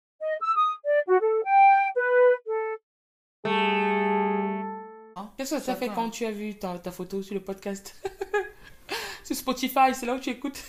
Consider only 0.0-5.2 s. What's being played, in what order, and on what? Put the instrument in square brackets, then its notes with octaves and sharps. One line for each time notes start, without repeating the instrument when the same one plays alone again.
[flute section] D#5
E6
D#6
D5
F#4
A4
G5
B4
A4
[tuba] G3 [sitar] A3 [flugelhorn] G#4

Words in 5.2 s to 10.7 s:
hein. Qu'est-ce que ça fait quand tu as vu ta, ta photo sur le podcast? Sur Spotify, c'est là où tu écoutes?